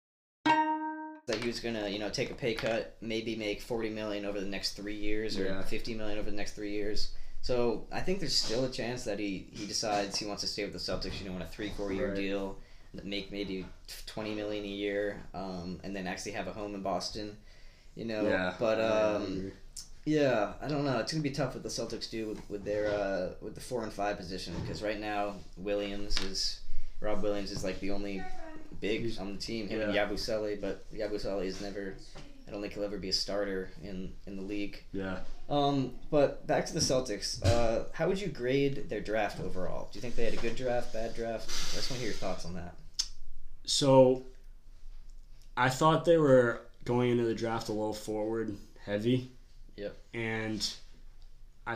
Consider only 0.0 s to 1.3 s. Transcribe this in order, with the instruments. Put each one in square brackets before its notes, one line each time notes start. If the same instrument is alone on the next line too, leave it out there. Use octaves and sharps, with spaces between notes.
[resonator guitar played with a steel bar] D#4 A#5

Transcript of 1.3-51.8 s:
that he was gonna, you know, take a pay cut, maybe make forty million over the next three years or Yeah. fifty million over the next three years. So I think there's still a chance that he, he decides he wants to stay with the Celtics, you know, on a three four year Right. deal, make maybe twenty million a year, um, and then actually have a home in Boston. You know, yeah. but um, agree. Yeah, I don't know. It's gonna be tough what the Celtics do with, with their uh, with the four and five position because right now Williams is Rob Williams is like the only big on the team. Him and Yabusele, but Yabusele is never. I don't think he'll ever be a starter in in the league. yeah. Um, but back to the Celtics. Uh, how would you grade their draft overall? Do you think they had a good draft, bad draft? I just want to hear your thoughts on that. So I thought they were going into the draft a little forward heavy. Yep. And I